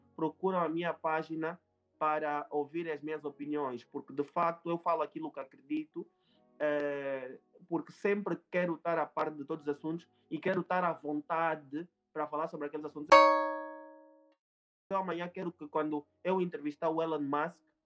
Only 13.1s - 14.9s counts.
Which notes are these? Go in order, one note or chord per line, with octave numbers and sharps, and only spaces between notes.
D#4 C#5